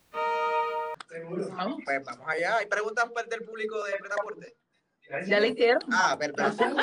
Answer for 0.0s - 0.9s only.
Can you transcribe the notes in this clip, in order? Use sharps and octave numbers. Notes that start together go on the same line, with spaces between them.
A#4 D#5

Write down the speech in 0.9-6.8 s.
seguro. Vamos. Pues vamos allá. ¿Hay preguntas pues, del público de Pretaporte? Ya le hicieron. Ah, verdad.